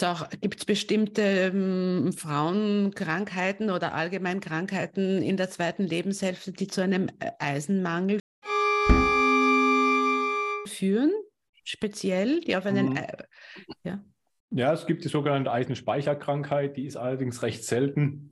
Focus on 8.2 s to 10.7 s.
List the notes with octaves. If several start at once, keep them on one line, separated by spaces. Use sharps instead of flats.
G#4 D6
C4